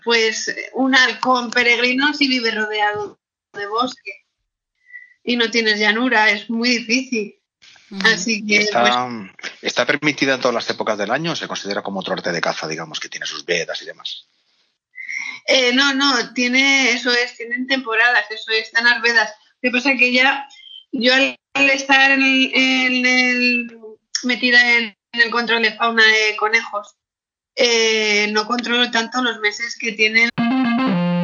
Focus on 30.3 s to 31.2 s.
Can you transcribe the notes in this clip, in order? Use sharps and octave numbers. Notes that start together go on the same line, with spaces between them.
A#3
C4
A#3
C4
G3
F3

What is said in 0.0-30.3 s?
pues un halcón peregrino si vives rodeado de bosque y no tienes llanura, es muy difícil. Así que pues, Está, está permitida en todas las épocas del año o se considera como otro arte de caza, digamos, que tiene sus vedas y demás. Eh, no, no, tiene, eso es, tienen temporadas, eso es, están las vedas. Lo que pasa es que ya, yo al al estar en el, en el- metida en el control de fauna de conejos, eh, no controlo tanto los meses que tienen